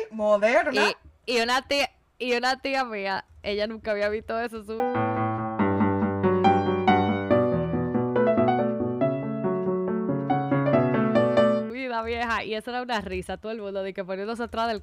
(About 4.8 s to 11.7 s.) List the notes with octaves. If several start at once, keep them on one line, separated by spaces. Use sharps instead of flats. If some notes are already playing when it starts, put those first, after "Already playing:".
Already playing: B3 G5
A2
A2
A2
G2
G2
G2
F#3
G2 G5
F#3
G2 F#5
G2
B2 D5
E2
B2
B2
A3 B4
E5
B2 E5
F#5
A3 D5
B2
C#3 E5
A3
F#3
F#3
A3
C#3
C#3 F#5
C#3
D5
B2 E5
A3
B2 D5
A3 D5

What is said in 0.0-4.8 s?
Moderna. Y, y una tía y una tía mía, ella nunca había visto eso en su